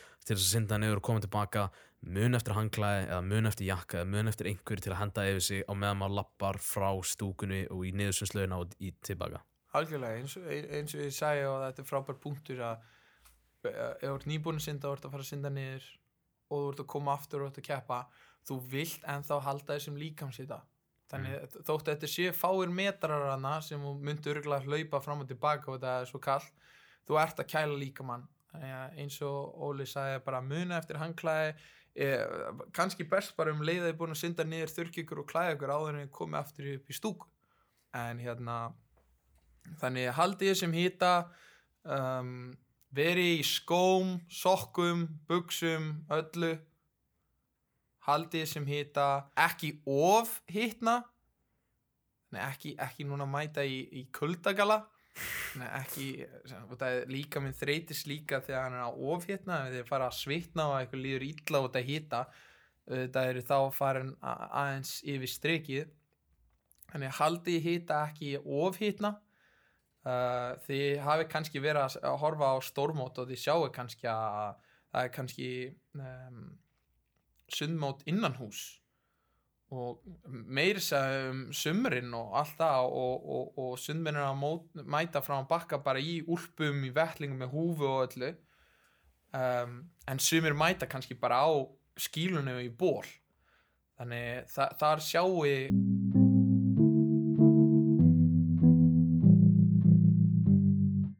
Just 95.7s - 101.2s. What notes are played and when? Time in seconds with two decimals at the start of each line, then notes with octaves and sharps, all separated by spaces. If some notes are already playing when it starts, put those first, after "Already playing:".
Already playing: A2 G3 C4
96.14 A2 G3 C4
96.76 D3 A3 E4
97.37 D3 A3 E4
97.99 F#2 E3 B3
98.61 F#2 E3 B3
99.22 A2 E3 G3
99.84 A2 E3 G3
100.46 G2 D3 G3